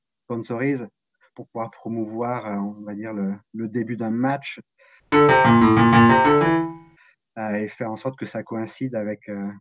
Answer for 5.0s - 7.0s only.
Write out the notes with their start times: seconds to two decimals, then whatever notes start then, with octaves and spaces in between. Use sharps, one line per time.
5.12 D3
5.29 C3
5.45 A#2
5.61 A2
5.77 A#2
5.93 A#2
6.09 C3
6.25 D3
6.41 E3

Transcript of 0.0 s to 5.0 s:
sponsorisent pour pouvoir promouvoir, euh, on va dire, le, le début d'un match